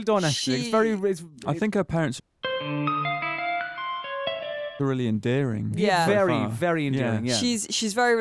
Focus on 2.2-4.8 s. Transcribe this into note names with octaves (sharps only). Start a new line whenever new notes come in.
C5
D3
D#6
F5
E4
F5
F#6
C6
C#5
E5
D5